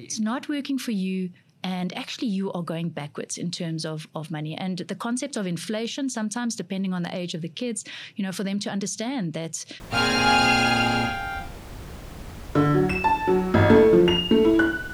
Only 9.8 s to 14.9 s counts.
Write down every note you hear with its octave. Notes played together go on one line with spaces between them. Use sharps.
A#2 C4 G#4 F5 G5 G#5 F6
D3
F#3
E7
A5
F#3
A1
A3
F3
F7
A3
E4
F#6